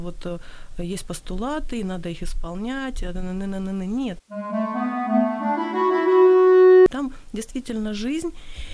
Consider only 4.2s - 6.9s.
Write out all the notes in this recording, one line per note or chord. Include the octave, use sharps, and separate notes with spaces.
G#3
A3
B3
A3
D4
E4
F#4
E4
F#4